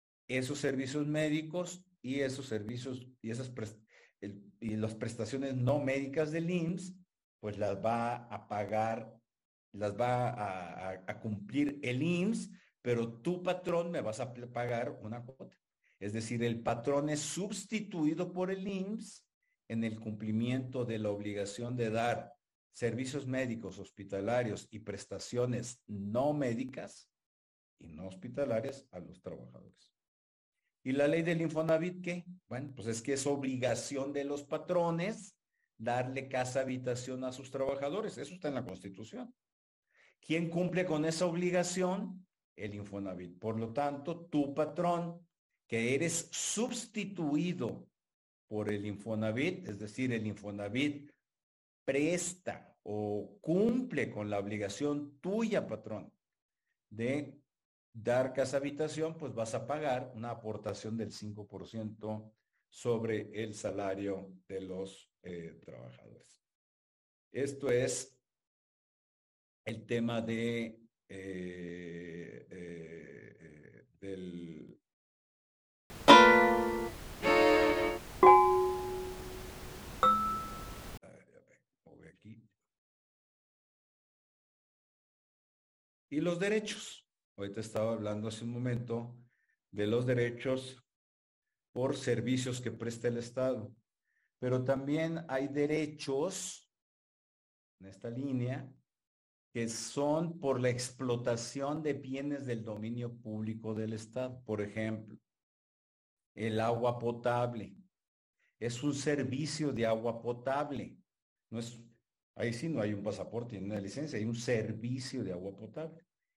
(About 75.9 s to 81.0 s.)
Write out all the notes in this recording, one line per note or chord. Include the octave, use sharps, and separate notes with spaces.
A3 A#3 F4 B4 D5
D#4 F4 A4 C#5
F#4 G#5
E6